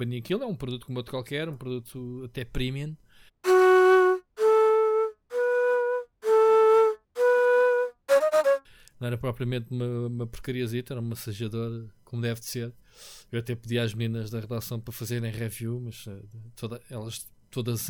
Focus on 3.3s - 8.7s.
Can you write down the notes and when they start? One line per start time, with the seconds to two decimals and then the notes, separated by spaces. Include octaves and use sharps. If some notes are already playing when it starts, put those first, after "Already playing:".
3.46 F#4
4.39 A4
5.32 B4
6.24 A4
7.17 B4
8.09 C#5
8.21 D#5
8.32 D#5
8.45 C#5